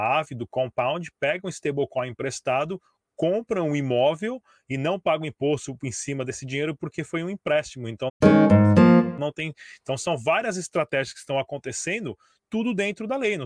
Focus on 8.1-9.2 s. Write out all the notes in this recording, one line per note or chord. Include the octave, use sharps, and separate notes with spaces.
D#3 G#3 C#4
G#2
F3 A#3